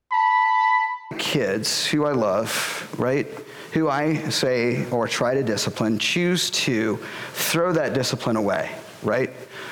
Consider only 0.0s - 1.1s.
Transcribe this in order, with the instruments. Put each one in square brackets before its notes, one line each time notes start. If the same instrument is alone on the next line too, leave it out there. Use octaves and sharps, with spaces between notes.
[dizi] A5 [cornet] B5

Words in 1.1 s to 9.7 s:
kids, who I love, right, who I say or try to discipline, choose to throw that discipline away, right?